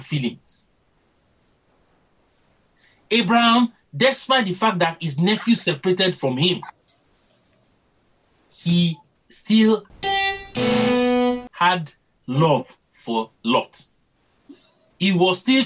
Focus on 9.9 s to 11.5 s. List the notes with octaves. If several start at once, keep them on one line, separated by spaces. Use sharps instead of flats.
G4
B2 A3 B3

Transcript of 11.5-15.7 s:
had love for Lot. He was still